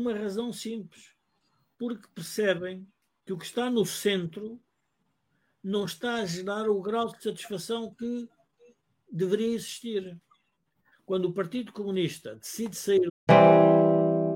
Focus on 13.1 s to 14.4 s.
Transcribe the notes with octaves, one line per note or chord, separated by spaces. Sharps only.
E3 G3 C4